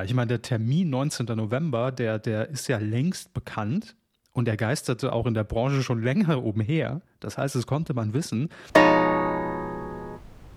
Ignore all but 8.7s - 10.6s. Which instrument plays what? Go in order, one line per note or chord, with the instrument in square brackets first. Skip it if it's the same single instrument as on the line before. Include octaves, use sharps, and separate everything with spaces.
[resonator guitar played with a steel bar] B2 F3 G#3 D#4 C#5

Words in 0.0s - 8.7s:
Ich meine, der Termin 19. November, der, der ist ja längst bekannt und er geisterte auch in der Branche schon länger umher. Das heißt, es konnte man wissen.